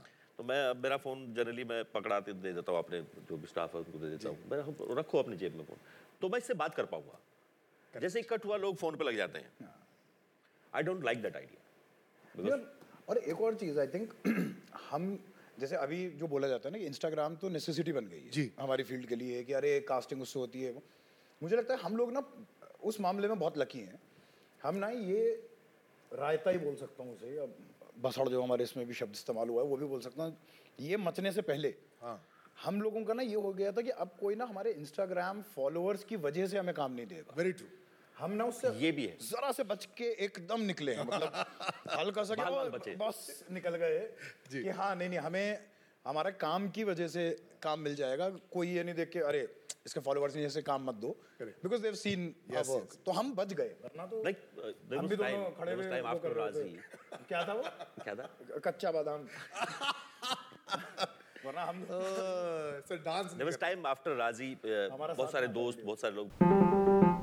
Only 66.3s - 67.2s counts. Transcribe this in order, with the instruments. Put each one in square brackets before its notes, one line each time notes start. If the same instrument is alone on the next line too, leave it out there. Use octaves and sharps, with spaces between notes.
[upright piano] F3
G3
F3
G3
G3
F3